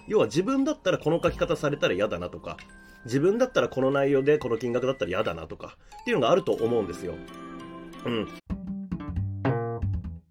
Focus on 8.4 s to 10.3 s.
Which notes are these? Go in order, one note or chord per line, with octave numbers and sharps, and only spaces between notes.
G3
G3
E3
D3
F2
G2
C3
A#2
G2
E2
E2